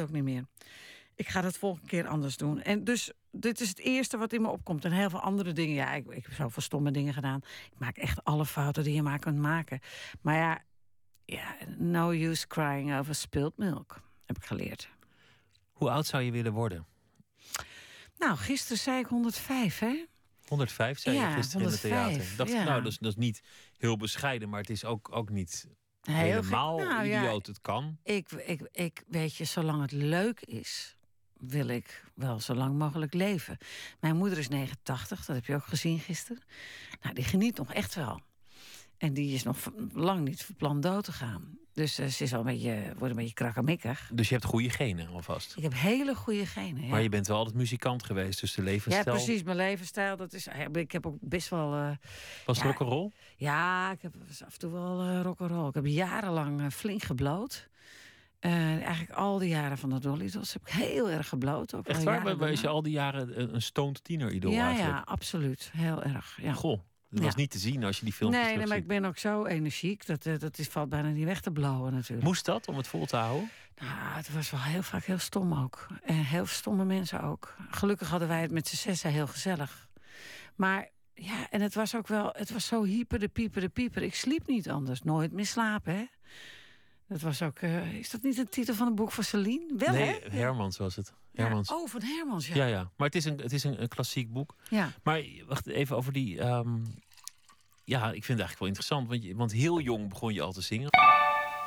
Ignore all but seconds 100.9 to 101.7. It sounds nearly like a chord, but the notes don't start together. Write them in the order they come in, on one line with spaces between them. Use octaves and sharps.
F#5 D6 A5 D5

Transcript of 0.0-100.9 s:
ook niet meer. Ik ga het volgende keer anders doen. En dus dit is het eerste wat in me opkomt. En heel veel andere dingen. Ja, ik, ik heb zoveel stomme dingen gedaan. Ik maak echt alle fouten die je maar kunt maken. Maar ja, ja no use crying over spilled milk, heb ik geleerd. Hoe oud zou je willen worden? Nou, gisteren zei ik 105, hè? 105 zei Ja, je gisteren in het 105, theater. Dacht, ja. Nou, dat is, dat is niet heel bescheiden, maar het is ook, ook niet Heel helemaal Nou, ja, idioot. Het kan. Ik, ik, ik weet je, zolang het leuk is, wil ik wel zo lang mogelijk leven. Mijn moeder is 89, dat heb je ook gezien gisteren. Nou, die geniet nog echt wel. En die is nog lang niet van plan dood te gaan. Dus eh, ze is al een beetje, wordt een beetje krakkemikkig. Dus je hebt goede genen alvast. Ik heb hele goede genen. Ja. Maar je bent wel altijd muzikant geweest, dus de ja, levensstijl... precies. Mijn levensstijl, dat is. Ik heb ook best wel. eh, Was Ja. rock'n'roll? ja, ik heb af en toe wel eh rock'n'roll. Ik heb jarenlang flink gebloot. Eigenlijk al die jaren van de Dolly Dots heb ik heel erg gebloot. Ook Echt waar? Was je al die jaren een, een stoned tiener-idool Ja, eigenlijk? ja, absoluut. Heel erg. Ja. Goh, dat was niet te zien als je die filmpjes Nee, nee, maar ik ben ook zo energiek. Dat, eh, dat is, valt bijna niet weg te blauwen natuurlijk. Moest dat om het vol te houden? Nou, het was wel heel vaak heel stom ook. En heel stomme mensen ook. Gelukkig hadden wij het met z'n zessen heel gezellig. Maar ja, en het was ook wel... Het was zo hyper de pieper de pieper. Ik sliep niet anders. Nooit meer slapen, hè? Dat was ook... eh, is dat niet een titel van een boek van Celine? Wel, nee, hè? Hermans was het. Ja, Hermans. Oh, van Hermans, ja. Ja, ja. Maar het is een, het is een, een klassiek boek. Ja. Maar wacht even over die. ehm, ja, ik vind het eigenlijk wel interessant. Want, je, want heel jong begon je al te zingen.